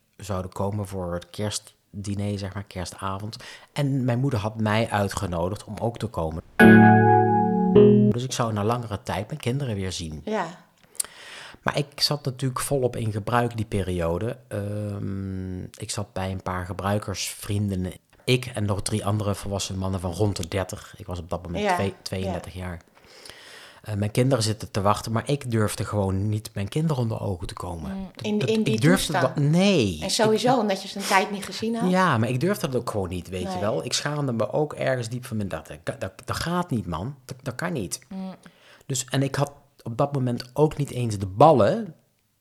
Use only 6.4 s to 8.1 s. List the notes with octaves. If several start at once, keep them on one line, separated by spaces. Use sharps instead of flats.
A2 F#3 A3 F#5 G#5
B2 G#3